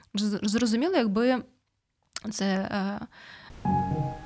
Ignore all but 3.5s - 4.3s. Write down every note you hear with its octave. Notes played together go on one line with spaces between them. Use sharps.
F#2 G#5
D#3